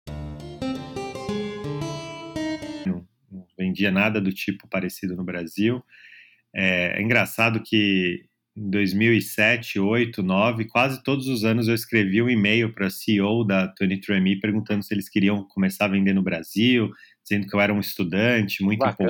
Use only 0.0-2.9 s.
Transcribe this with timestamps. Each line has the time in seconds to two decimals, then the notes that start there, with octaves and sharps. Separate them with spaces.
0.07 D2
0.40 F4
0.62 C4
0.75 D3
0.96 G4
1.15 C5
1.29 G#3
1.64 D3
1.81 E4
2.36 D#4
2.62 D4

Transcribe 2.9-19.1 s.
Não, não vendia nada do tipo parecido no Brasil. É, é engraçado que em 2007, 8, 9, quase todos os anos eu escrevi um e-mail para a CEO da 23andMe perguntando se eles queriam começar a vender no Brasil, dizendo que eu era um estudante muito Bacana.